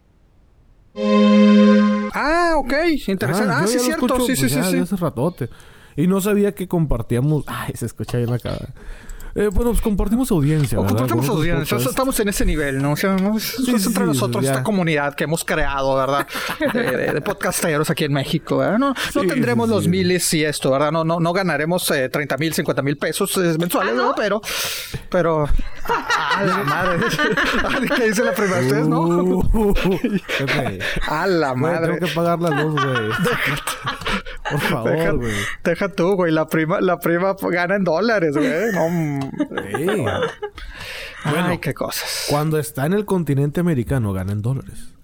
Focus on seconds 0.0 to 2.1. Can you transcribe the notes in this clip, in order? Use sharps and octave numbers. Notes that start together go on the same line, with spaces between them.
G#3 C5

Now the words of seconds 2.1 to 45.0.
Ah, ok, interesante. Ah, yo sí, cierto. escucho, sí, sí, pues, sí, ya sí. de hace ratote. Y no sabía que compartíamos... Ay, se escucha bien acá. Eh, bueno, pues compartimos audiencia, ¿verdad? compartimos audiencia. podcasts. Estamos en ese nivel, ¿no? O sea, no, es, Sí, es sí, entre sí, nosotros ya. esta comunidad que hemos creado, ¿verdad? De, de- de podcasteros aquí en México, ¿verdad? No, no Sí, tendremos sí, los sí. miles y esto, ¿verdad? No, no, no ganaremos eh, 30 mil, 50 mil pesos eh, mensuales, ¿Ah, no? ¿no? Pero, pero... ¡A la madre! ¿Qué dice la primera? ¿Ustedes no? Uh. ¡A la madre! tengo que pagar la luz, güey. Por Deja, favor, güey. deja tú, güey. La prima, la prima gana en dólares, güey. No, Sí. Ay, qué cosas. Cuando está en el continente americano, gana en dólares.